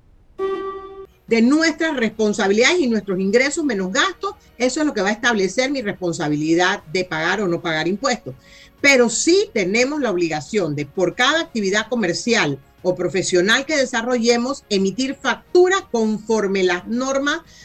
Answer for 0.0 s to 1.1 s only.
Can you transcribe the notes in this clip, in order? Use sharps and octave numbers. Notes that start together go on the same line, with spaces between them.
G4